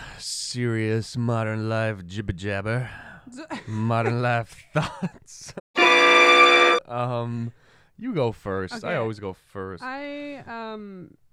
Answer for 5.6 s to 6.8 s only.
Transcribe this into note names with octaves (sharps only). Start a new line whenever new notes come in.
F4 B4 D6